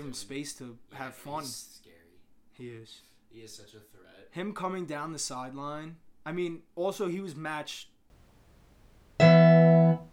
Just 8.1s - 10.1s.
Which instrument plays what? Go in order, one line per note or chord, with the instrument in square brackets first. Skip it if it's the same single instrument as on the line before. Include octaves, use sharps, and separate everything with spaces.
[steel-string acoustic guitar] E3 B3 E5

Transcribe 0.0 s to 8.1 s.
him space to Yeah, have fun. Scary. He is. He is such a threat. Him coming down the sideline. I mean, also he was matched